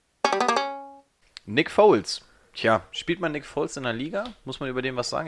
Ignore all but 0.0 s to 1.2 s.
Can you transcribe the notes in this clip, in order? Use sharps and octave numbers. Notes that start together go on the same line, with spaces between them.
C#4
G3
B3
A#3
C#4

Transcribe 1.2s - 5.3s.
Nick Foles. Tja, spielt man Nick Foles in der Liga? Muss man über den was sagen?